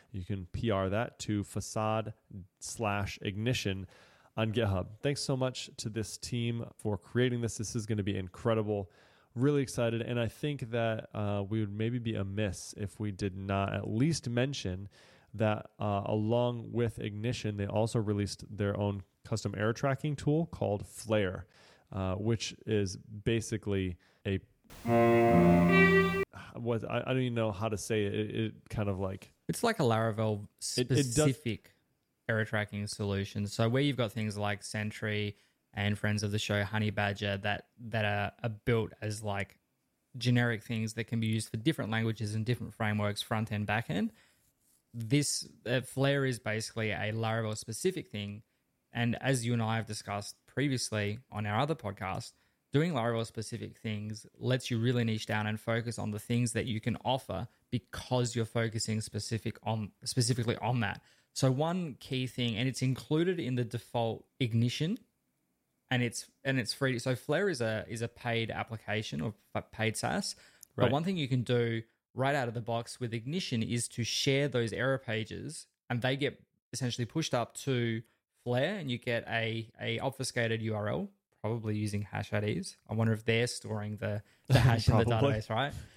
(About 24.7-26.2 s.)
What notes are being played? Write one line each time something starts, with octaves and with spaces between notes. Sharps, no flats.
A#2
F2
G4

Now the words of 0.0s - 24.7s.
you can PR that to facade slash ignition on GitHub. Thanks so much to this team for creating this. This is going to be incredible. Really excited. And I think that uh, we would maybe be amiss if we did not at least mention that uh, along with Ignition, they also released their own custom error tracking tool called Flare uh, which is basically a